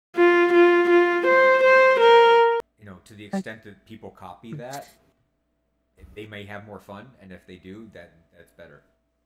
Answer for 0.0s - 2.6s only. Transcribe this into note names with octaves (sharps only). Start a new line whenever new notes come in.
F4
F4
F4
C5
C5
A#4